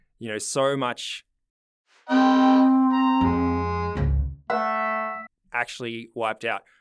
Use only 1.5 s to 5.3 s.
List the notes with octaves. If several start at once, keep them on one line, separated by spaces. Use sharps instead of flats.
C4 D#5 G5 B5
A#5
F2 G#3
G#1 C#2
A3 E5 F#5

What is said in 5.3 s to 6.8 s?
actually wiped out.